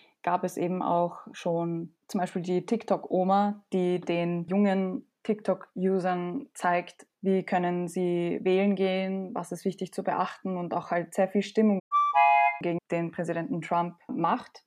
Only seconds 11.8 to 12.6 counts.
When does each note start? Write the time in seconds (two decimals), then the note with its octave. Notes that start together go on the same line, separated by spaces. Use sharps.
11.92 D6
12.14 F5 G#5 B5